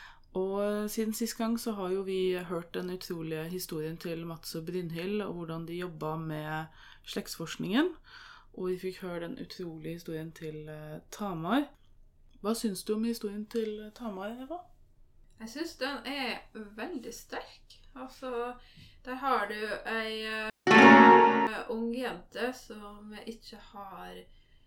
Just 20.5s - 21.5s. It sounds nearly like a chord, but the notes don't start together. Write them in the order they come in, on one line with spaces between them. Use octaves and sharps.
F#4 A3 A#3 C#4 A#4